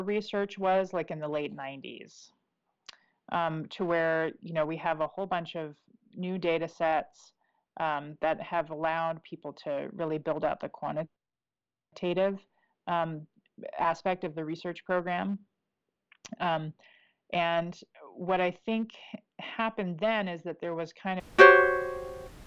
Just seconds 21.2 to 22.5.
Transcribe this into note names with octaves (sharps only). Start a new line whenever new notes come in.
F#4 G4 C5 C#5